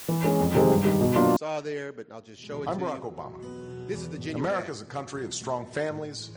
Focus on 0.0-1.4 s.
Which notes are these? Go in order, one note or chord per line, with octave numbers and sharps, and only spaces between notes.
E3
G#3 C#4
F2
C3 D#3 G#3 C4
G2
D#3 G3
B2
F#3 A#3 D4 F4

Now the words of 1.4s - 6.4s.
saw there, but I'll just show it I'm to Barack you. Obama. This is the genuine America ad. is a country of strong families